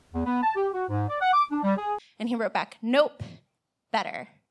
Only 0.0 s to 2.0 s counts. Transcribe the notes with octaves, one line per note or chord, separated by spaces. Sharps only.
E2
B3
A5
G4
F#4
G#2
D5
F#5
D6
D4
G3
G#4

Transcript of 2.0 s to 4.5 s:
And he wrote back, nope, better,